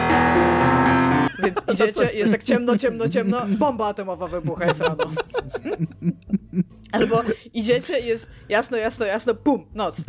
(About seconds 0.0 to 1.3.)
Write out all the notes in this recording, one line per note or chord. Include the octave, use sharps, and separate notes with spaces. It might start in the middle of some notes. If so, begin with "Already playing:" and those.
Already playing: E1
E2
F3
C3
F2
D3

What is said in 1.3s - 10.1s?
więc idziecie, jest tak ciemno, ciemno, ciemno, bomba atomowa wybucha, jest rano. Albo idziecie jest jasno, jasno, jasno, pum, noc.